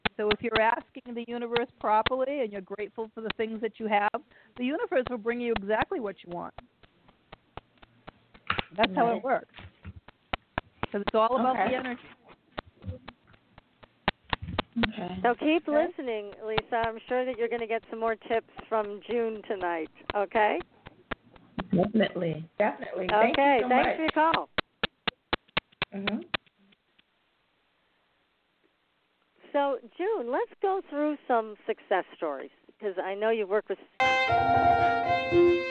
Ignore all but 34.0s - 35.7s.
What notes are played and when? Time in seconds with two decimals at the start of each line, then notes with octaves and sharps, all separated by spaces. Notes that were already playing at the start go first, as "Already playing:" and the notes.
Already playing: C5 G5
34.29 A#4 F5
34.37 G5
34.46 F5
34.54 G5
34.62 F5
34.70 G5
34.78 F5
35.06 C5 F5
35.32 F4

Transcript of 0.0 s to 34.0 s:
So if you're asking the universe properly and you're grateful for the things that you have, the universe will bring you exactly what you want. That's how it works. Because it's all about Okay. the energy. Okay. So keep Okay. listening, Lisa. I'm sure that you're going to get some more tips from June tonight. Okay? Definitely. Definitely. Thank okay, you so thanks much. for your call. hmm So, June, let's go through some success stories because I know you work with